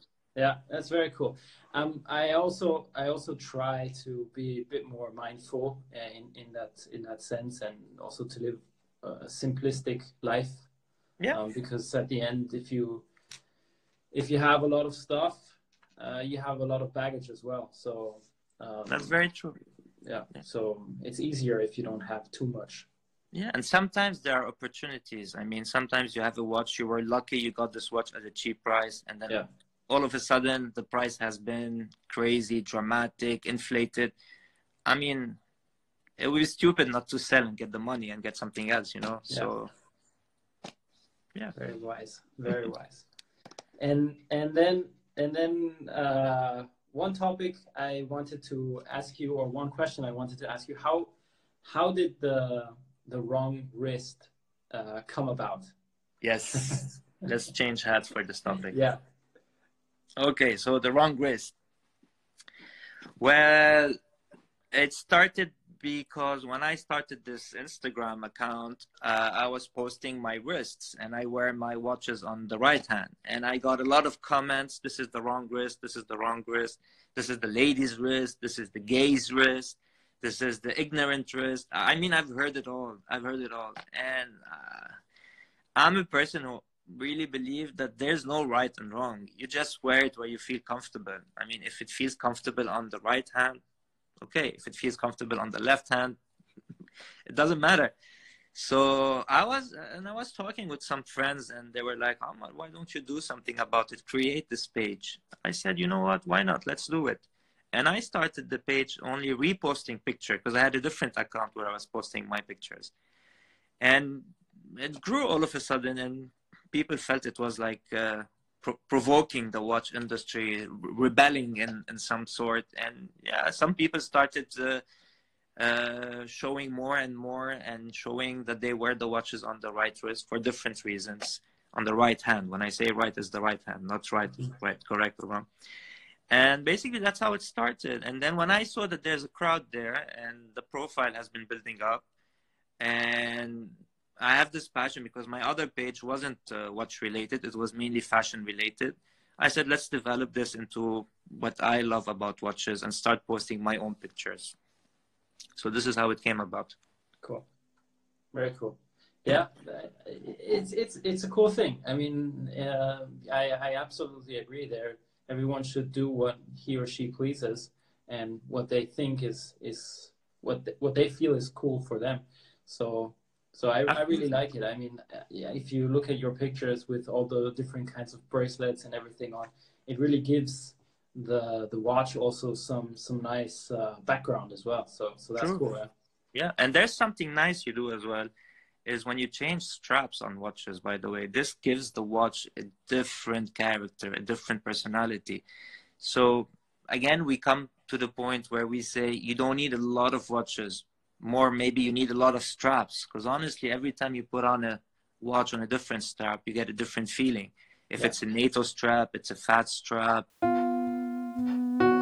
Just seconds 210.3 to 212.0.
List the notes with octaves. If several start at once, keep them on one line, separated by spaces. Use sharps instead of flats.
B3 F4
B3
F#4